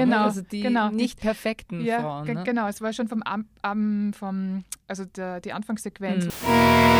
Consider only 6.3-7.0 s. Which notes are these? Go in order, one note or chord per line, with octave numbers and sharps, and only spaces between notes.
E2 B2 A#3 E4 A#4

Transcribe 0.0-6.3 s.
Genau, ne? also die genau. nicht perfekten ja, Frauen. Ne? Genau, es war schon vom, um, vom also der, die Anfangssequenz, mhm.